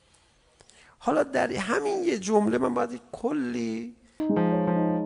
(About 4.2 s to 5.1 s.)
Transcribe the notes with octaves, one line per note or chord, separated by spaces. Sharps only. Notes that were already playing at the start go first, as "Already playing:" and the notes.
Already playing: D#4
G#3
F3
C#5
F3
D#4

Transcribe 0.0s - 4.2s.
حالا در همین یه جمله من باید کلی